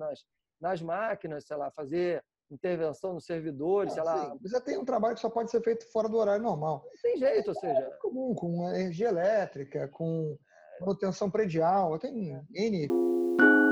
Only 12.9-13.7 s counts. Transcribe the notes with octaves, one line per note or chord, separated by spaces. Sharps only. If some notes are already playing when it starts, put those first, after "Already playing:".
Already playing: C4 F4 G#4
C4 D#4 G#4 F#6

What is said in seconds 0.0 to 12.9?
nas, nas máquinas, sei lá, fazer intervenção nos servidores, sei lá. Você tem um trabalho que só pode ser feito fora do horário normal. Tem jeito, ou seja... É comum, com energia elétrica, com manutenção predial, tem N...